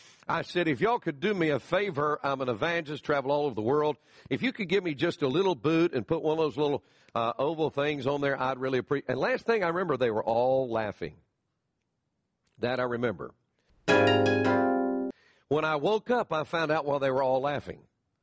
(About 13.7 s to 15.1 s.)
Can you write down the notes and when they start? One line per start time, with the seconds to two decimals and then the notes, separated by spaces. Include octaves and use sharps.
13.88 G#2 G3 C4 F4 G#5
14.07 A#5
14.26 G#5
14.44 G3 C4 F4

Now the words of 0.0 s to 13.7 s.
I said, if y'all could do me a favor, I'm an evangelist, travel all over the world. If you could give me just a little boot and put one of those little uh, oval things on there, I'd really appreciate. And last thing I remember, they were all laughing. That I remember.